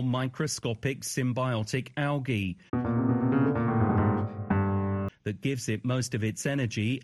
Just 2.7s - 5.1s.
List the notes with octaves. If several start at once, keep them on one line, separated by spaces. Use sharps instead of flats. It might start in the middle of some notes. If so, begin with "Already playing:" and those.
B2
A#2
C3
B2
C3
C#3
D3
A#2
A2
G#2
G2
G#2
G2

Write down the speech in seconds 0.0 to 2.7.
microscopic symbiotic algae